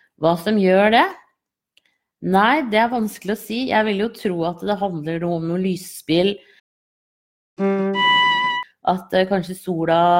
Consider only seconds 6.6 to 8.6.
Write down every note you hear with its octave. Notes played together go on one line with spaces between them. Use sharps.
G3
B5